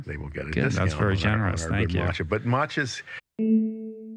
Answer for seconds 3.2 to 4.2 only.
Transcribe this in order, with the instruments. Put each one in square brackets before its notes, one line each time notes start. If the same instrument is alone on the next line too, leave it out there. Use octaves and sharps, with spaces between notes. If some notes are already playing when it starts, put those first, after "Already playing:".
[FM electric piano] A3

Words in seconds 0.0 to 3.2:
They will get a Good. discount. That's very generous. Our, our Thank you. Matcha. But matcha's,